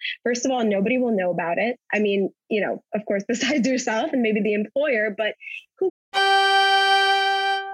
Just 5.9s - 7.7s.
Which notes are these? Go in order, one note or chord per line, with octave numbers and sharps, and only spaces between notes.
G4 G5